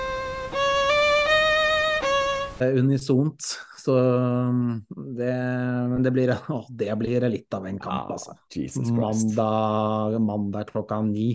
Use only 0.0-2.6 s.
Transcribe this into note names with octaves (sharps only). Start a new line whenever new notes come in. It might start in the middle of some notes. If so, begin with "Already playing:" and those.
Already playing: C5
C#5
D5
D#5
C#5